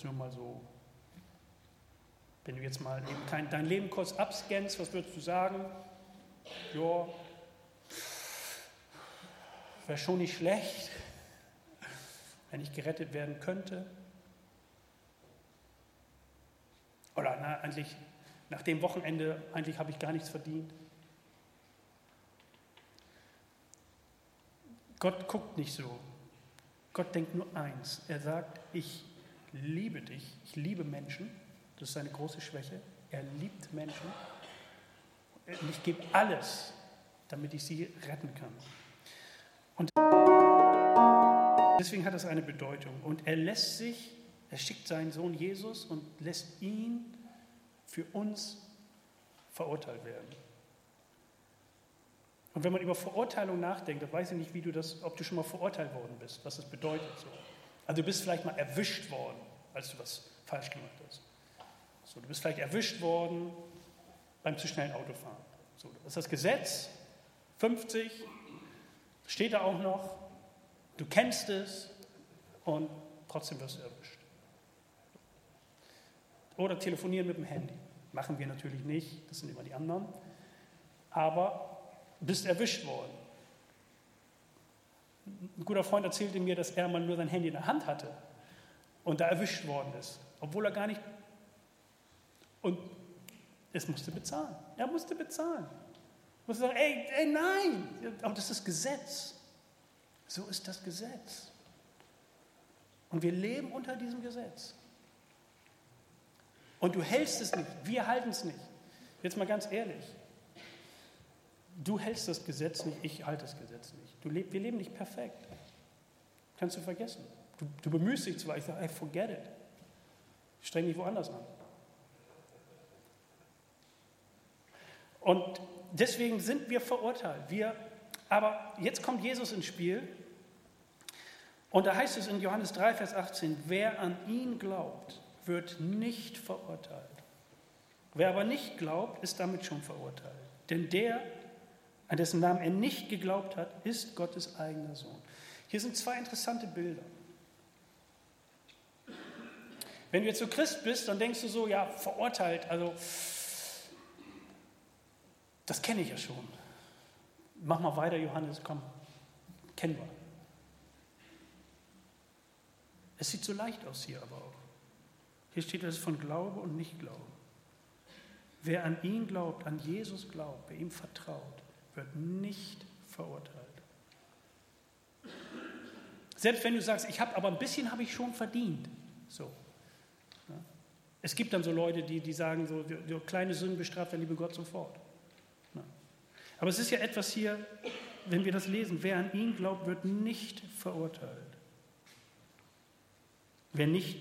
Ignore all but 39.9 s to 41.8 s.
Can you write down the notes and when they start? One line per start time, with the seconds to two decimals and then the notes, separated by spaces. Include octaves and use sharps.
39.96 D#4
40.12 F#3
40.26 F#4
40.40 F#4
40.59 A#4
40.73 B5
40.96 A#3
41.22 B5
41.58 A#5